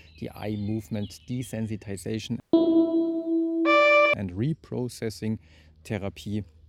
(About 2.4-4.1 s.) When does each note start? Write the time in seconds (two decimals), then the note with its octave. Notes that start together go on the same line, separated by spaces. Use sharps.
2.53 E4
3.66 D5